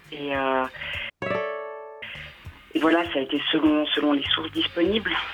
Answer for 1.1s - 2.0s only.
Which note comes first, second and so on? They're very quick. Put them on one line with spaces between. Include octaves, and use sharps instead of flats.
C#5 E5 D5 A4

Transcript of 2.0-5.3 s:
voilà, ça a été selon, selon les sources disponibles,